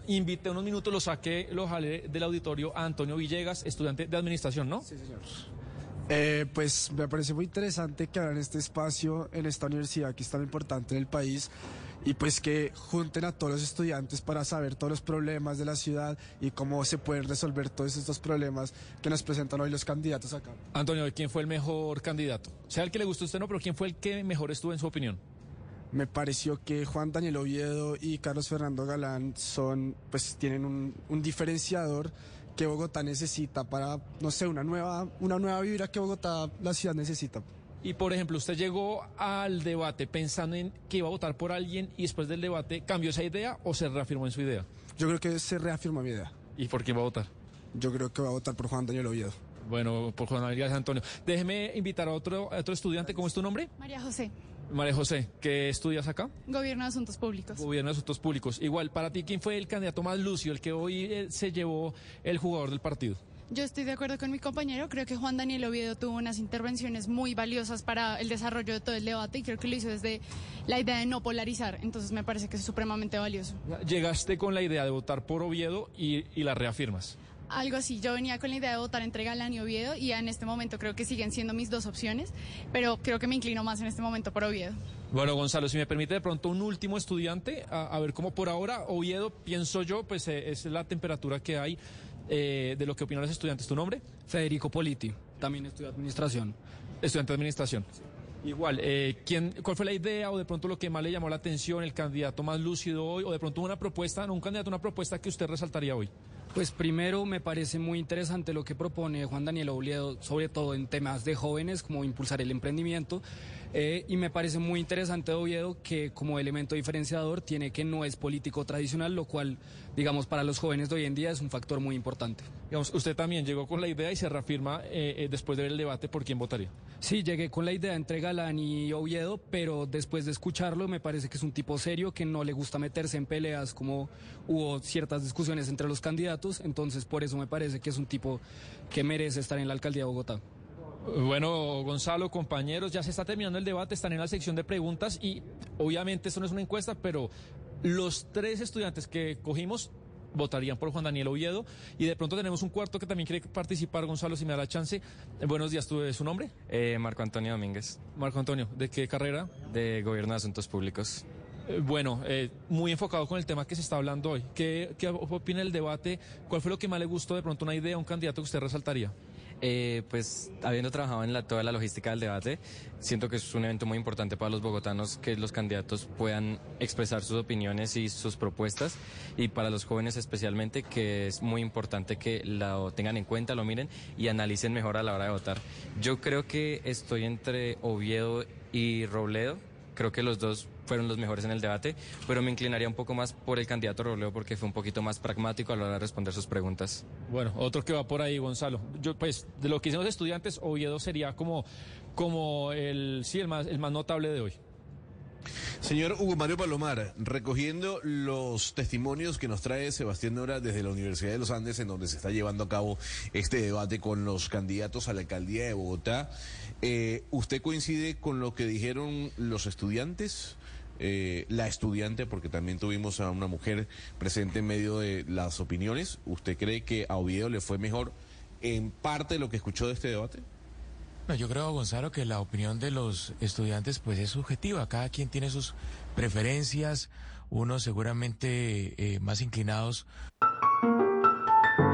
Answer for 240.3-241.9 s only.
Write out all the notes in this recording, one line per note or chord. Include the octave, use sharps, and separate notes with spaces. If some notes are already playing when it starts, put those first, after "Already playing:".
E6
C#6
A#3
G4
E6
A5
A6
G1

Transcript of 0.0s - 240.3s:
Invité unos minutos, lo saqué, lo jalé del auditorio a Antonio Villegas, estudiante de administración, ¿no? Sí, señor. Eh, pues me parece muy interesante que hagan este espacio en esta universidad que es tan importante en el país y pues que junten a todos los estudiantes para saber todos los problemas de la ciudad y cómo se pueden resolver todos estos problemas que nos presentan hoy los candidatos acá. Antonio, ¿quién fue el mejor candidato? Sea el que le gustó a usted, no, pero ¿quién fue el que mejor estuvo en su opinión? Me pareció que Juan Daniel Oviedo y Carlos Fernando Galán son, pues tienen un, un diferenciador que Bogotá necesita para, no sé, una nueva, una nueva vibra que Bogotá, la ciudad necesita. Y por ejemplo, usted llegó al debate pensando en que iba a votar por alguien y después del debate cambió esa idea o se reafirmó en su idea. Yo creo que se reafirma mi idea. ¿Y por quién va a votar? Yo creo que va a votar por Juan Daniel Oviedo. Bueno, por Juan María Antonio. Déjeme invitar a otro, a otro estudiante. ¿Cómo es tu nombre? María José, María José. ¿Qué estudias acá? Gobierno de Asuntos Públicos. Gobierno de Asuntos Públicos. Igual, para ti, ¿quién fue el candidato más lucio, el que hoy eh, se llevó el jugador del partido? Yo estoy de acuerdo con mi compañero. Creo que Juan Daniel Oviedo tuvo unas intervenciones muy valiosas para el desarrollo de todo el debate y creo que lo hizo desde la idea de no polarizar. Entonces me parece que es supremamente valioso. Llegaste con la idea de votar por Oviedo y, y la reafirmas. Algo así. Yo venía con la idea de votar entre Galán y Oviedo y en este momento creo que siguen siendo mis dos opciones, pero creo que me inclino más en este momento por Oviedo. Bueno, Gonzalo, si me permite de pronto un último estudiante, a, ver cómo por ahora Oviedo, pienso yo, pues eh, es la temperatura que hay eh, de lo que opinan los estudiantes. ¿Tu nombre? Federico Politi, también estudio administración. Estudiante de administración. Igual, eh, ¿quién, ¿cuál fue la idea o de pronto lo que más le llamó la atención, el candidato más lúcido hoy, o de pronto una propuesta, no un candidato, una propuesta que usted resaltaría hoy? Pues primero me parece muy interesante lo que propone Juan Daniel Oviedo, sobre todo en temas de jóvenes, como impulsar el emprendimiento. Eh, y me parece muy interesante Oviedo que como elemento diferenciador tiene que no es político tradicional, lo cual, digamos, para los jóvenes de hoy en día es un factor muy importante. Digamos, usted también llegó con la idea y se reafirma eh, eh, después de ver el debate por quién votaría. Sí, llegué con la idea entre Galán y Oviedo, pero después de escucharlo me parece que es un tipo serio que no le gusta meterse en peleas como hubo ciertas discusiones entre los candidatos, entonces por eso me parece que es un tipo que merece estar en la alcaldía de Bogotá. Bueno, Gonzalo, compañeros, ya se está terminando el debate, están en la sección de preguntas y obviamente esto no es una encuesta, pero los tres estudiantes que cogimos votarían por Juan Daniel Oviedo y de pronto tenemos un cuarto que también quiere participar, Gonzalo, si me da la chance. Eh, buenos días, ¿tú su nombre? Eh, Marco Antonio Domínguez. Marco Antonio, ¿de qué carrera? De Gobierno de Asuntos Públicos. Eh, bueno, muy enfocado con el tema que se está hablando hoy. ¿Qué, ¿Qué opina el debate? ¿Cuál fue lo que más le gustó de pronto una idea, un candidato que usted resaltaría? Eh, pues habiendo trabajado en la, toda la logística del debate, siento que es un evento muy importante para los bogotanos que los candidatos puedan expresar sus opiniones y sus propuestas y para los jóvenes especialmente que es muy importante que lo tengan en cuenta, lo miren y analicen mejor a la hora de votar. Yo creo que estoy entre Oviedo y Robledo Creo que los dos fueron los mejores en el debate, pero me inclinaría un poco más por el candidato Robledo porque fue un poquito más pragmático a la hora de responder sus preguntas. Bueno, otro que va por ahí, Gonzalo. Yo, pues, de lo que hicimos estudiantes, Oviedo sería como, como el, sí, el más, el más notable de hoy. Señor Hugo Mario Palomar, recogiendo los testimonios que nos trae Sebastián Nora desde la Universidad de los Andes, en donde se está llevando a cabo este debate con los candidatos a la alcaldía de Bogotá, eh, ¿usted coincide con lo que dijeron los estudiantes? Eh, la estudiante, porque también tuvimos a una mujer presente en medio de las opiniones. ¿Usted cree que a Oviedo le fue mejor en parte lo que escuchó de este debate? No, yo creo, Gonzalo, que la opinión de los estudiantes pues es subjetiva. Cada quien tiene sus preferencias, unos seguramente eh, más inclinados